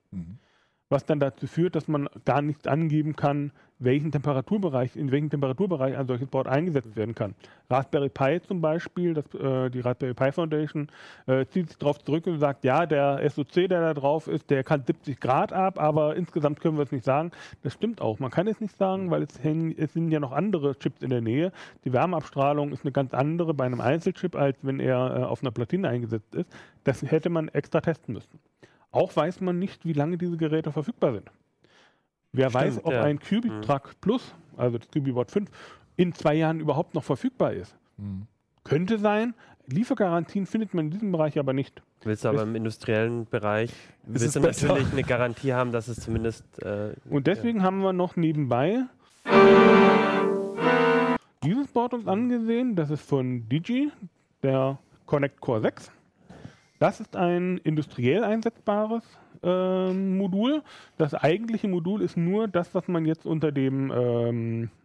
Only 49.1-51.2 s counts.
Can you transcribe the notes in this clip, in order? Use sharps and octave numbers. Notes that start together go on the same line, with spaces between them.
D3 F#3 G3 A3 A#3 G4
E3 B3 C4 A#4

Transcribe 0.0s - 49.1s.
Mhm. Was dann dazu führt, dass man gar nicht angeben kann, welchen Temperaturbereich, in welchem Temperaturbereich ein solches Board eingesetzt werden kann. Raspberry Pi zum Beispiel, das, äh, die Raspberry Pi Foundation, äh, zieht sich darauf zurück und sagt, ja, der SOC, der da drauf ist, der kann 70 Grad ab, aber insgesamt können wir es nicht sagen. Das stimmt auch. Man kann es nicht sagen, weil es, hängen, es sind ja noch andere Chips in der Nähe. Die Wärmeabstrahlung ist eine ganz andere bei einem Einzelchip, als wenn er äh, auf einer Platine eingesetzt ist. Das hätte man extra testen müssen. Auch weiß man nicht, wie lange diese Geräte verfügbar sind. Wer Stimmt, weiß, ob ja. ein QubiTrack Plus, also das QubiBot 5, in zwei Jahren überhaupt noch verfügbar ist. Mhm. Könnte sein. Liefergarantien findet man in diesem Bereich aber nicht. Willst du aber im industriellen Bereich, willst du natürlich eine Garantie haben, dass es zumindest äh, Und deswegen haben wir noch nebenbei